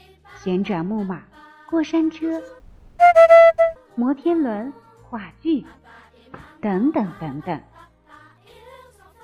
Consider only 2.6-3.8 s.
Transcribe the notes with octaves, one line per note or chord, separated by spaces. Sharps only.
F5
E5
E5
E5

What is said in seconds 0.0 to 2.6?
旋转木马、过山车、